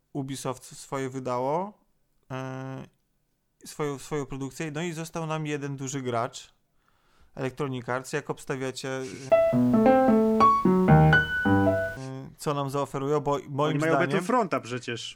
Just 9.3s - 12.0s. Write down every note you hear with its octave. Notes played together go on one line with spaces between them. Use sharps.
E5
B2
A3
C4
A3
C#6
F#3
D#2
F#6
G2
E5